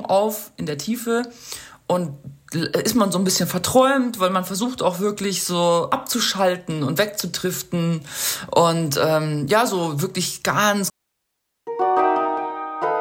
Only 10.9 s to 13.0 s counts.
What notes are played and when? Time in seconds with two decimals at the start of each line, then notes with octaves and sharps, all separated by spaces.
11.67 A#4
11.79 F#4 D5
11.96 D#4 D5 E5 G5
12.16 D#4
12.37 G5
12.81 A4 B4 D#5 F5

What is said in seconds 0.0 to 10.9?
auf in der Tiefe und ist man so ein bisschen verträumt, weil man versucht auch wirklich so abzuschalten und wegzutriften und ähm, ja, so wirklich ganz,